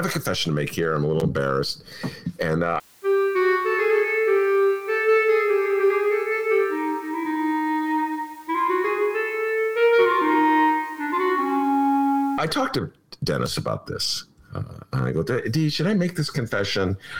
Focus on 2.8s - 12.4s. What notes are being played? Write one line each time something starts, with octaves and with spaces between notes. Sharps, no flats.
G4
F#4
A4
G#4
A4
G4
A4
A4
G#4
G4
G#4
G4
G4
G#4
A4
A4
G4
D#4
D#4
E4
D#4
E4
F4
F#4
G#4
A4
A#4
A#4
F#4
F4
D#4
D4
F4
F#4
C#4